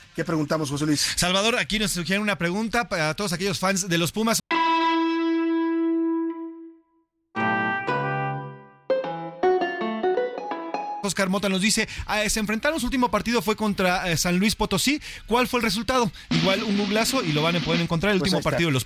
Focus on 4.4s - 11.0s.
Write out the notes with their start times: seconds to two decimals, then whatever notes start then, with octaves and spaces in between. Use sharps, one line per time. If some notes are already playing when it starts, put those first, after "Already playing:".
4.52 E4 B5
7.36 B1 A2 G4
7.87 C#2 B4
8.03 G4
8.90 C5
9.04 E3
9.43 F#4
9.61 F4
9.81 A3
10.03 F#4
10.17 B4
10.38 G#5
10.51 E4
10.74 G#5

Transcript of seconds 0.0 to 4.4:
¿qué preguntamos, José Luis? Salvador, aquí nos sugieren una pregunta para todos aquellos fans de los Pumas.